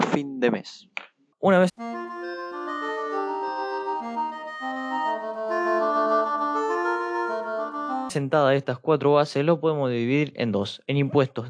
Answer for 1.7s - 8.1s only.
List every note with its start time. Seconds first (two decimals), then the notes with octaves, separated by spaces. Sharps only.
1.79 A#3
1.93 F4
2.08 F4
2.22 C5
2.37 F4
2.52 D4
2.67 D#5
2.82 A4
2.97 D4
3.11 G4
3.26 D#4
3.42 C5
3.57 G4
3.71 D#4
3.86 D#4
4.01 A#3
4.16 D#4
4.31 D#5
4.46 D#5
4.61 C4
4.75 D#5
4.90 D#4
5.05 A3
5.21 A3
5.35 A3
5.49 F4
5.65 A3
5.80 D4
5.95 A3
6.10 D4
6.25 D4
6.40 D4
6.54 A4
6.69 F4
6.84 A#4
6.99 F4
7.14 A#4
7.28 A3
7.44 A3
7.58 D4
7.73 D4
7.88 C4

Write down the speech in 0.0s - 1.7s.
fin de mes. Una vez